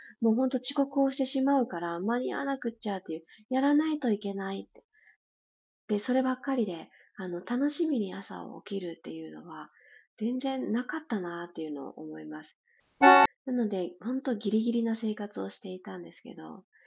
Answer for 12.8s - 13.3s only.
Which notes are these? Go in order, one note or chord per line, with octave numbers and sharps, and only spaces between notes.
C#4 F#4 F#5 A5